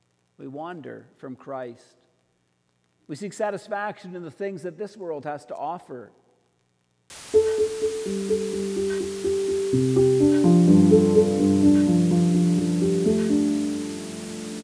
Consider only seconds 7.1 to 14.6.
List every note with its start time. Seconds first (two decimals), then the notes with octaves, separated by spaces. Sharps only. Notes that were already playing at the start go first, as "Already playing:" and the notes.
7.34 A4
7.58 A4
7.82 A4
8.05 G3
8.29 A4
8.53 G3
8.76 G4
9.00 G4
9.24 G4
9.48 G4
9.73 C3
9.96 G4
10.20 D4
10.44 F3
10.67 G2
10.91 A4
11.15 A4
11.39 G2
11.63 D4
11.87 F3
12.11 F3
12.34 F3
12.58 F3
12.81 G4
13.05 A3
13.29 D4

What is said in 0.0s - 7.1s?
we wander from Christ. We seek satisfaction in the things that this world has to offer.